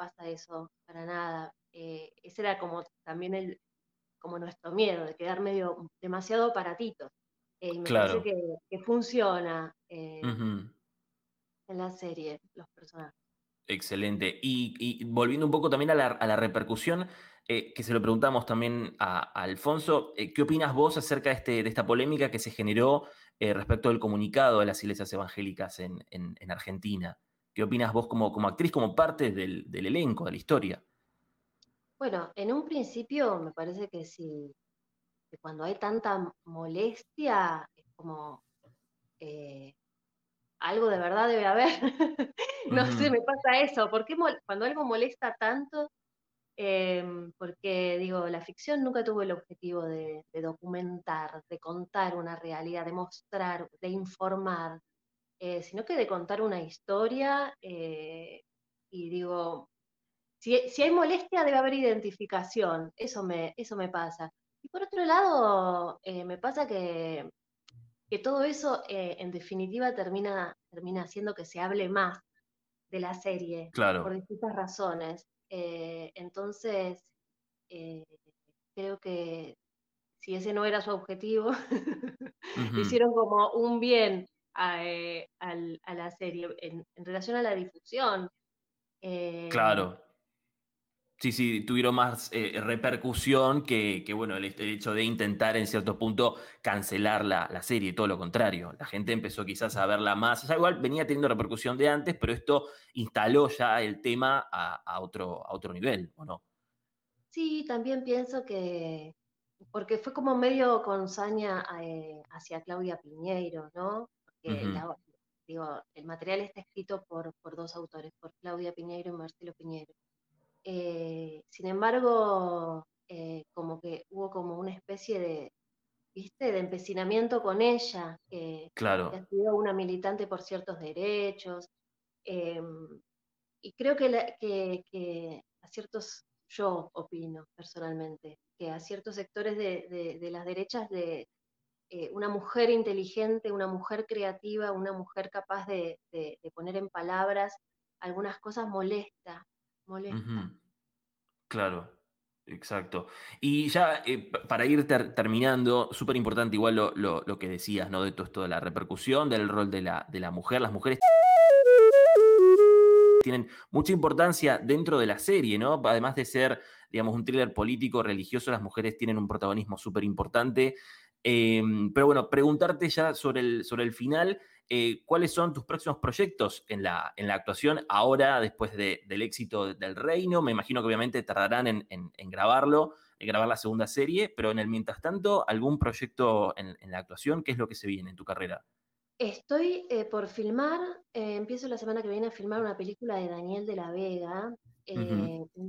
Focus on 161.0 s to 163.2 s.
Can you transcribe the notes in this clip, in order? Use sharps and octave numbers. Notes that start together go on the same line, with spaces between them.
F#5
E5
F#5
E5
C#5
B4
A4
C#5
E5
G#4
A4
F#4
G#4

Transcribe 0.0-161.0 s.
pasa eso para nada. Eh, ese era como también el, como nuestro miedo, de quedar medio demasiado aparatito. Eh, y me parece que, funciona eh, en la serie, los personajes. Excelente. Y, volviendo un poco también a la, repercusión, que se lo preguntamos también a, Alfonso, ¿qué opinas vos acerca de, este, de, esta polémica que se generó respecto del comunicado de las iglesias evangélicas en, Argentina? ¿Qué opinas vos como, como actriz, como parte del, elenco, de la historia? Bueno, en un principio me parece que si cuando hay tanta molestia, es como eh, algo de verdad debe haber. no sé, me pasa eso. ¿Por qué cuando algo molesta tanto? Em, porque digo, la ficción nunca tuvo el objetivo de, documentar, de contar una realidad, de mostrar, de informar, eh, sino que de contar una historia. Eh, y digo, si, hay molestia, debe haber identificación. Eso me, eso me pasa. Y por otro lado, eh, me pasa que, todo eso, eh, en definitiva, termina, termina haciendo que se hable más de la serie. Claro. Por distintas razones. Eh, entonces, creo que si ese no era su objetivo, hicieron como un bien a, la serie en, en, relación a la difusión. claro. Sí, sí, tuvieron más eh, repercusión que, bueno, el, hecho de intentar en cierto punto cancelar la, serie, todo lo contrario. La gente empezó quizás a verla más. O sea, igual venía teniendo repercusión de antes, pero esto instaló ya el tema a, otro, a otro nivel, ¿o no? Sí, también pienso que, porque fue como medio con saña eh, hacia Claudia Piñeiro, ¿no? Porque digo, el material está escrito por, por dos autores, por Claudia Piñeiro y Marcelo Piñeiro. Eh, sin embargo, eh, como que hubo como una especie de, ¿viste? De empecinamiento con ella, que, claro. ha sido una militante por ciertos derechos. Em, y creo que, a ciertos, yo opino personalmente, que a ciertos sectores de, las derechas de eh, una mujer inteligente, una mujer creativa, una mujer capaz de, poner en palabras algunas cosas molesta, molesta. Claro, exacto. Y ya eh, para ir terminando, súper importante igual lo, que decías, ¿no? De todo esto de la repercusión, del rol de la, de la mujer. Las mujeres